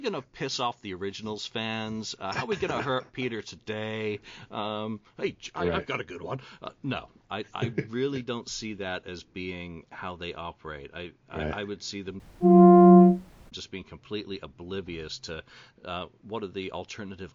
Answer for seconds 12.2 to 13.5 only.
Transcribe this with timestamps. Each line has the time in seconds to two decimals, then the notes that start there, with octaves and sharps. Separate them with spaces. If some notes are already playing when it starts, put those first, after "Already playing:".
12.42 F#3 F4